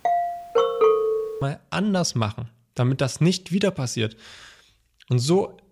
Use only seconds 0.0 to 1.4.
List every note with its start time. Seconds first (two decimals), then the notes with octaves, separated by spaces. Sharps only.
0.05 F5
0.55 A#4 C5 C#6 E6
0.81 A4 C#6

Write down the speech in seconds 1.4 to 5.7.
Mal anders machen, damit das nicht wieder passiert? Und so